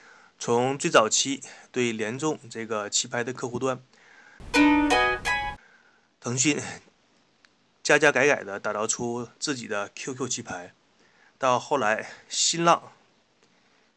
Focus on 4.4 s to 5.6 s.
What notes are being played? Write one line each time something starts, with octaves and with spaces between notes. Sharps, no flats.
D4 D#4 B4
F#4 B4 D#5 G#5
C#5 G#5 B5